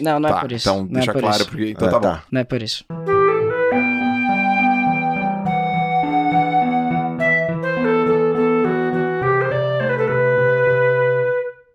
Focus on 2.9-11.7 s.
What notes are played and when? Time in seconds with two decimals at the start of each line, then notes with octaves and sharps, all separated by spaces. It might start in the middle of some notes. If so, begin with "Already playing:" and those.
Already playing: E3
3.06 G4
3.13 A2
3.28 A4
3.43 A2
3.50 B4
3.71 B3 G5
4.01 B3
4.29 G3
4.59 B3
4.87 E3
5.16 G3
5.45 E3 F#5
5.74 E3
6.03 D4
6.32 E3
6.62 B3
6.91 E3
7.18 E3 E5
7.49 E3
7.62 C5
7.77 B3
7.84 A4
8.06 E3 A4
8.35 B3 A4
8.64 E3 F#4
8.93 E3 F#4
9.21 C3 G4
9.41 C5
9.51 C3 D5
9.80 A3 C5
9.89 B4
9.98 A4
10.07 C3 B4
10.38 C3
10.67 C3